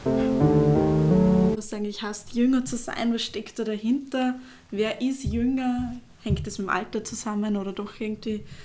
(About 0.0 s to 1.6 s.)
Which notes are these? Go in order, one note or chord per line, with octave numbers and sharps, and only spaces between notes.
C3 A3
D#2 D3
D#2 D#3
F#3 A3